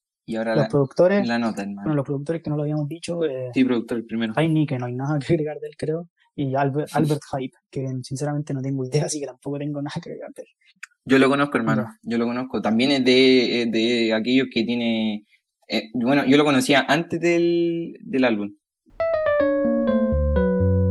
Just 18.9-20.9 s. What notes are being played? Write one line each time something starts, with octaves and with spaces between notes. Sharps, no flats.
E5
D#5
D5
D4 C#5
A#3
A3 C5
D2
F#3 B4
F#2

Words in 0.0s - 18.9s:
y ahora los productores, la nota, bueno, los productores que no lo habíamos dicho, eh, sí, productor primero. Tiny, que no hay nada que agregar de él, creo, y Albert, Albert Hype, que sinceramente no tengo idea, así que tampoco tengo nada que agregar de él. Yo lo conozco, hermano, yo lo conozco. También es de, de aquellos que tiene, eh, bueno, yo lo conocía antes del, del álbum,